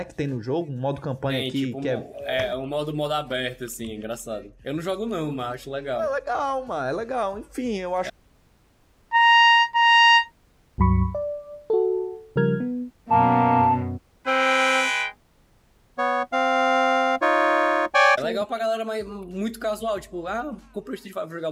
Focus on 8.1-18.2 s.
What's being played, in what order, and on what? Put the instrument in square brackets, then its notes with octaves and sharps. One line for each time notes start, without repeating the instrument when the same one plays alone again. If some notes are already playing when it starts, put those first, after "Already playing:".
[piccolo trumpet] A#5
A#5
[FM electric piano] C#2 G2 F#3 B5 C#6
D5
F#4 A4
C#3 F3 G3 A#4 F6 G#6
B3
[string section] F#2 B2 [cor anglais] A#3 [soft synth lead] A5
[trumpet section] G#3 B4 G5 [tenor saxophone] C4
[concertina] B3 C#5
C4 F5
D#4 F4 C#5
C#5 D5 G5 G#5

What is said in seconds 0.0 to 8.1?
Que tem no jogo, um modo campanha Tem, aqui tipo, que é. um, é um modo modo aberto, assim, engraçado. Eu não jogo não, mas acho É legal. legal, mano. É legal. Enfim, eu acho.